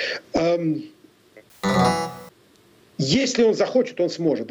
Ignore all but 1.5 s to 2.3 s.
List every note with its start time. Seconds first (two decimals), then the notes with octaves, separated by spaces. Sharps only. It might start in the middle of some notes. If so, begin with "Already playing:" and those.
1.64 G2
1.69 C3
1.74 F#2
1.80 B2
1.85 E3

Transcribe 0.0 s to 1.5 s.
Эм,